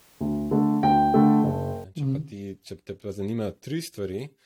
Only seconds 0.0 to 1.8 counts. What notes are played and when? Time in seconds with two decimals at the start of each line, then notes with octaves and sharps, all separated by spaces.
0.21 D2
0.51 D3 A3
0.83 D2 G5
1.14 D3 A3
1.44 F#1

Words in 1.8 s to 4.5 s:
Če, uh -huh. ti, če te pa zanimajo tri stvari,